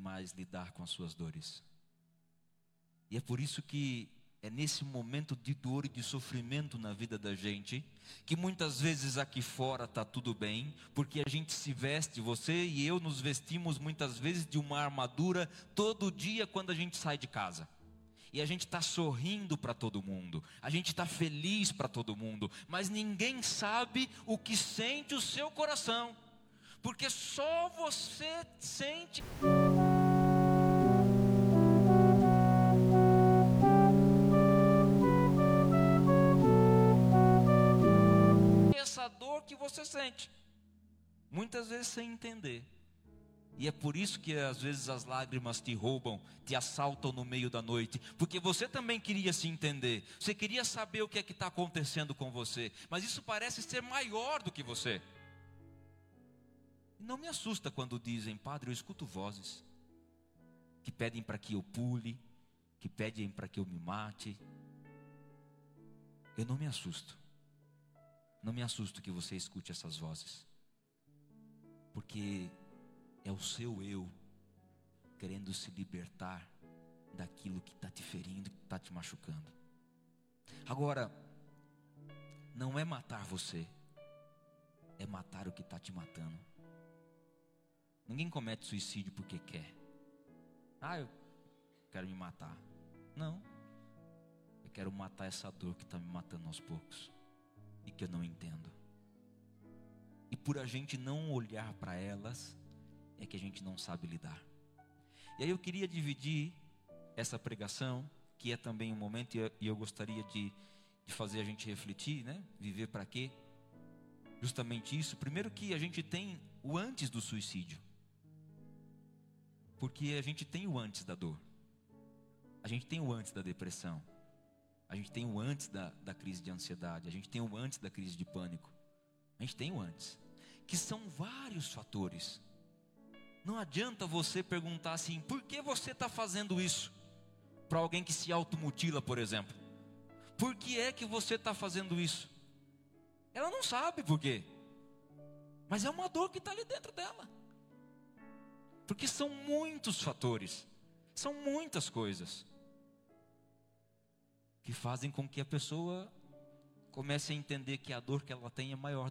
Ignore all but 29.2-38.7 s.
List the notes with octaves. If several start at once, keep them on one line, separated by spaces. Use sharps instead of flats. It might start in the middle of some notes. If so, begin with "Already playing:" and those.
C#3 F#3 D5
F#4
B2 G3
E4
F#4
B2 F#3 F#4
F#4
C#3 G3 G4
D5
C#3 F#3 B4
D5
E5
C#5
B2 F#3 A4
F#4
D5
A2 E3 G3 D5